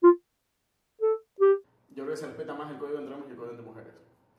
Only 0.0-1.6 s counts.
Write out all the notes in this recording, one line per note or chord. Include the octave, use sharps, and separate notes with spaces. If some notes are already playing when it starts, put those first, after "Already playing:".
F4
A4
G4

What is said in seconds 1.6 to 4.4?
yo creo que se respeta más el código entre hombres que el código entre mujeres.